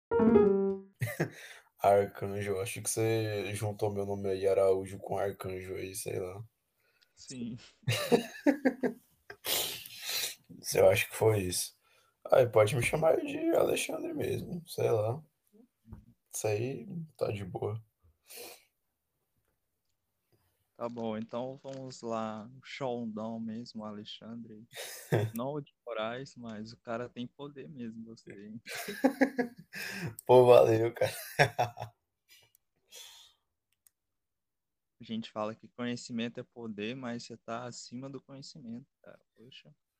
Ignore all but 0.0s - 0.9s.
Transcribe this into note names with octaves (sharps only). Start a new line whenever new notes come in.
A#4
A3
A#3
G#4
G3